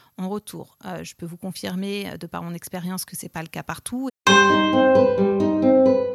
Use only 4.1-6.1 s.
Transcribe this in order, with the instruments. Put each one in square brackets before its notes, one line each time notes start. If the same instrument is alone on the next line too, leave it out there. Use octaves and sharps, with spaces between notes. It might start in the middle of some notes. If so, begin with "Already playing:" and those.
[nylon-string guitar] G3 [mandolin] C5
[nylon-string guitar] D#4
C4
B4
G3
D#4
C4
B4